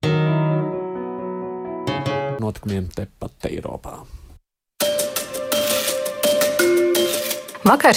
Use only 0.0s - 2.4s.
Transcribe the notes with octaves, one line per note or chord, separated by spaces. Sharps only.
D#3 F#3
E4
F#3
F#3
B3
F#3
F#3
E4
C#3 C#4
C#3 G#4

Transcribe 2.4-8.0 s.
notikumiem tepat Eiropā. Vakar